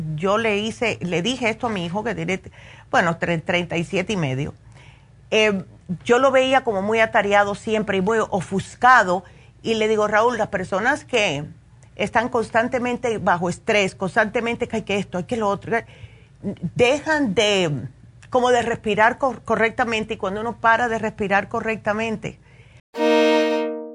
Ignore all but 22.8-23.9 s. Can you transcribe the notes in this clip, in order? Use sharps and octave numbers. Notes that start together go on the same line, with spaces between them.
A#3 D#4